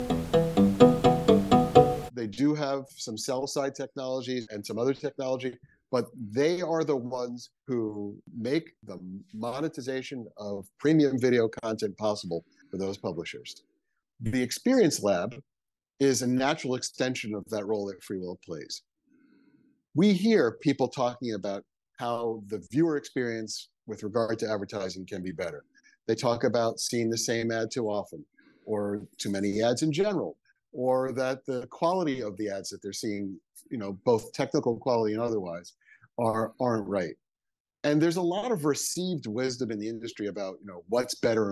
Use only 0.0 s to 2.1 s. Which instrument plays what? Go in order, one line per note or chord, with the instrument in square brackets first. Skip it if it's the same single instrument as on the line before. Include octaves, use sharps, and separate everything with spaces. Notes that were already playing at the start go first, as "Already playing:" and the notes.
Already playing: [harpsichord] B2
E2
E3
G2
B2 E3 B3
B2 E3 B3
G2 A3
B2 E3 B3
B2 D3 B3